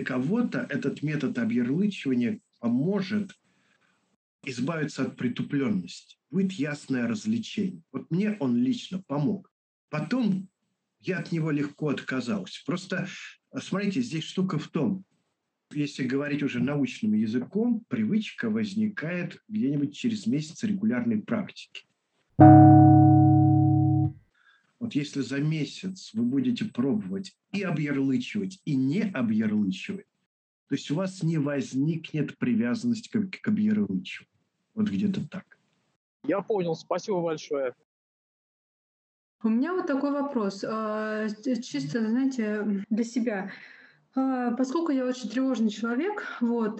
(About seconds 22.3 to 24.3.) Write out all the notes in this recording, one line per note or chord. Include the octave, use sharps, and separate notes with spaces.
G#2 C#3 D#4 F#5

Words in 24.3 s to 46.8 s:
Вот если за месяц вы будете пробовать и объярлычивать, и не объярлычивать, то есть у вас не возникнет привязанность к, к объярлычиванию. Вот где-то так. Я понял, спасибо большое. У меня вот такой вопрос, а, чисто, знаете, для себя. А, поскольку я очень тревожный человек, вот,